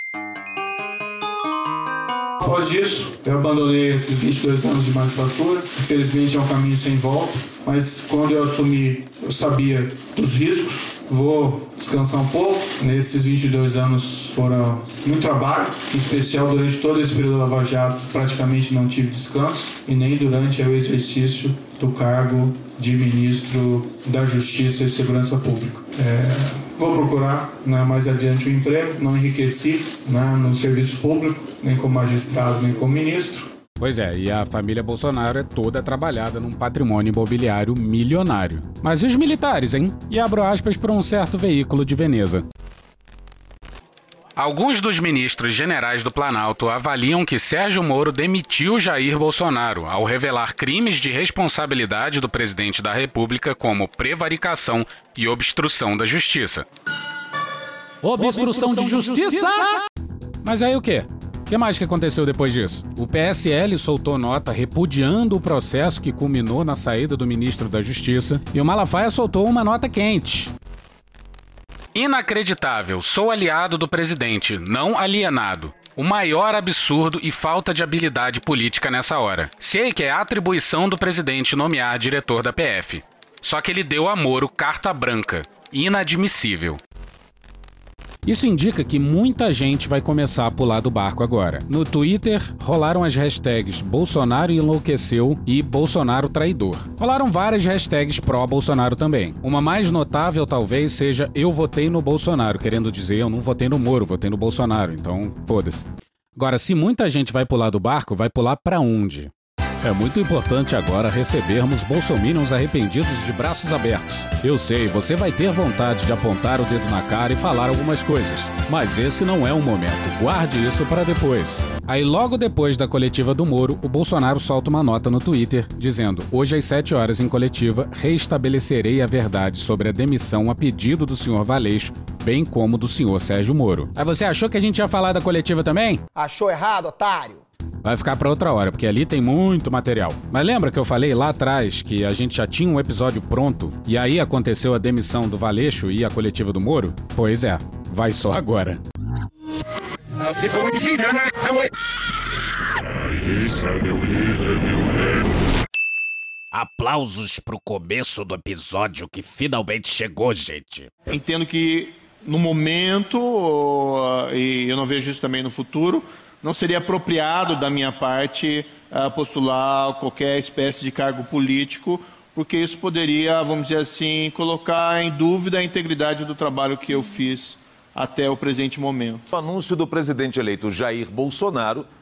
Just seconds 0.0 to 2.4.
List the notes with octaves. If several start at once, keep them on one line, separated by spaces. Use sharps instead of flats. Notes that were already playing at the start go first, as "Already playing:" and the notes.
Already playing: C7
G#2
G2
D#7
G4 F7
D#7
G#3 D#7
D#7
G#3
G#4 D#6
D#4 D6
C6
D#3 B5
C4
B3 B5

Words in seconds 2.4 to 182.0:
após isso, eu abandonei esses 22 anos de magistratura. Infelizmente é um caminho sem volta, mas quando eu assumi, eu sabia dos riscos. Vou descansar um pouco. Nesses 22 anos foram muito trabalho, em especial durante todo esse período da Lava Jato, praticamente não tive descanso e nem durante o exercício do cargo de ministro da Justiça e Segurança Pública. É, Vou procurar né, mais adiante um emprego, não enriqueci né, no serviço público, nem como magistrado, nem como ministro. Pois é, e a família Bolsonaro é toda trabalhada num patrimônio imobiliário milionário. Mas e os militares, hein? E abro aspas para um certo veículo de Veneza. Alguns dos ministros generais do Planalto avaliam que Sérgio Moro demitiu Jair Bolsonaro ao revelar crimes de responsabilidade do presidente da República como prevaricação e obstrução da justiça. Obstrução de justiça? Mas aí o quê? O que mais que aconteceu depois disso? O PSL soltou nota repudiando o processo que culminou na saída do ministro da Justiça e o Malafaia soltou uma nota quente. Inacreditável. Sou aliado do presidente, não alienado. O maior absurdo e falta de habilidade política nessa hora. Sei que é atribuição do presidente nomear diretor da PF. Só que ele deu a Moro carta branca. Inadmissível. Isso indica que muita gente vai começar a pular do barco agora. No Twitter, rolaram as hashtags Bolsonaro enlouqueceu e Bolsonaro traidor. Rolaram várias hashtags pró-Bolsonaro também. Uma mais notável talvez seja Eu votei no Bolsonaro, querendo dizer eu não votei no Moro, votei no Bolsonaro, então foda-se. Agora, se muita gente vai pular do barco, vai pular pra onde? É muito importante agora recebermos bolsominions arrependidos de braços abertos. Eu sei, você vai ter vontade de apontar o dedo na cara e falar algumas coisas, mas esse não é o momento. Guarde isso para depois. Aí logo depois da coletiva do Moro, o Bolsonaro solta uma nota no Twitter dizendo: "Hoje às 7 horas em coletiva reestabelecerei a verdade sobre a demissão a pedido do senhor Valeixo, bem como do senhor Sérgio Moro". Aí você achou que a gente ia falar da coletiva também? Achou errado, otário? Vai ficar pra outra hora, porque ali tem muito material. Mas lembra que eu falei lá atrás que a gente já tinha um episódio pronto e aí aconteceu a demissão do Valeixo e a coletiva do Moro? Pois é, vai só agora. Aplausos pro começo do episódio que finalmente chegou, gente. Entendo que no momento, e eu não vejo isso também no futuro, não seria apropriado da minha parte uh, postular qualquer espécie de cargo político, porque isso poderia, vamos dizer assim, colocar em dúvida a integridade do trabalho que eu fiz até o presente momento. O anúncio do presidente eleito Jair Bolsonaro